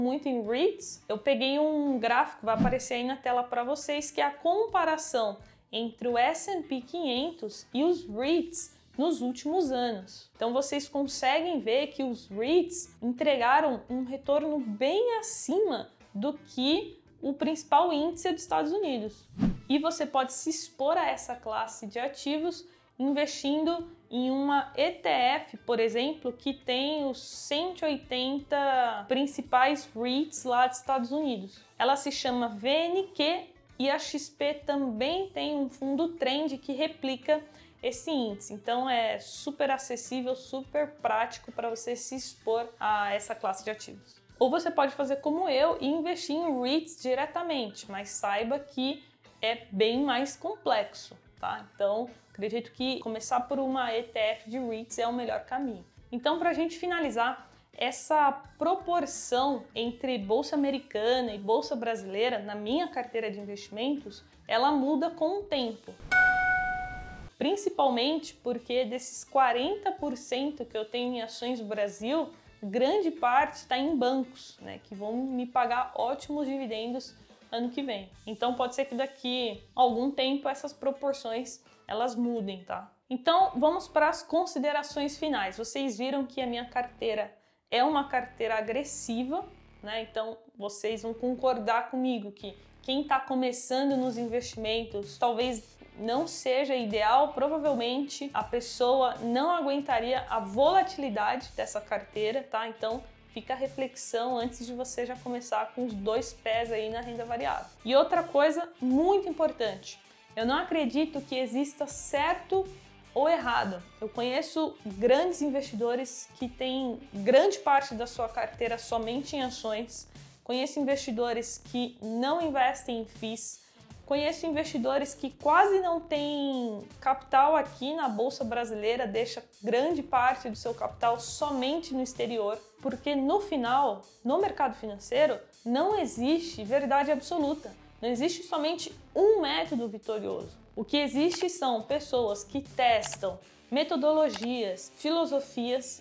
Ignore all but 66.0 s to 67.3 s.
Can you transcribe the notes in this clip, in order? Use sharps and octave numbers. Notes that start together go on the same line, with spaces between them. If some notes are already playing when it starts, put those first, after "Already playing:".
F#5